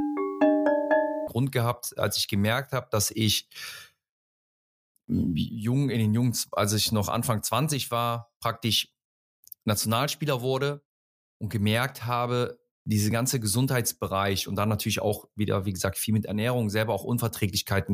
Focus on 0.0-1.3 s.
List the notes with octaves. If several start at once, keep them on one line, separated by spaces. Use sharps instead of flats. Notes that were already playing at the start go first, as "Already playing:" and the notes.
Already playing: D4
G4
D4 D#5
D#4 D5
D#4 D#5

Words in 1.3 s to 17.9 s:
Grund gehabt, als ich gemerkt habe, dass ich jung in den jungen, als ich noch Anfang 20 war, praktisch Nationalspieler wurde und gemerkt habe, diese ganze Gesundheitsbereich und dann natürlich auch wieder, wie gesagt, viel mit Ernährung, selber auch Unverträglichkeiten